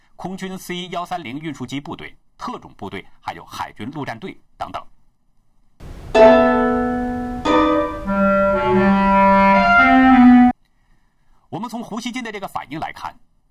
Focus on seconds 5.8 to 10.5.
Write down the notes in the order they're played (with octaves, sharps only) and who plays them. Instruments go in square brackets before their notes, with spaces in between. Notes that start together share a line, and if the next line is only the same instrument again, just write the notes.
[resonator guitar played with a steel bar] B3 A4 E5
D#4 B4 D5
[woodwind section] G3
B2
G3
F5
C4
B3